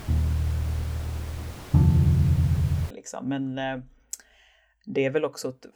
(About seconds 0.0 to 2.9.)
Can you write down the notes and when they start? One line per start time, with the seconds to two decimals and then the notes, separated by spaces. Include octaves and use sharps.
0.08 D#1
1.74 D#1 C2 F2 D3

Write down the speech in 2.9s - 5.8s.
liksom, men eh, det är väl också